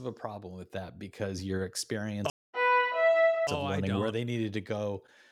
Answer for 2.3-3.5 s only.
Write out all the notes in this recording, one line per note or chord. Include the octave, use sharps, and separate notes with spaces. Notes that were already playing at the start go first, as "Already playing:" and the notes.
B4
E5